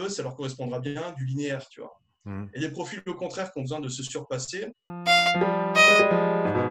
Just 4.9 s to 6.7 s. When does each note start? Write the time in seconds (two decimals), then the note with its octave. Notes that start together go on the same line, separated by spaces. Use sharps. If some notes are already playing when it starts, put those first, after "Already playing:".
Already playing: F3
5.07 F5
5.34 F3
5.41 G3
5.76 D#5
5.88 G#3
5.99 G3
6.11 F3
6.45 G#2
6.55 B2